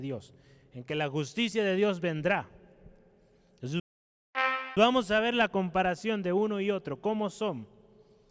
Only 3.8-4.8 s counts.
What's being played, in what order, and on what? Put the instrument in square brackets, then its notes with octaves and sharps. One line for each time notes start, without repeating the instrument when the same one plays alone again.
[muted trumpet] C4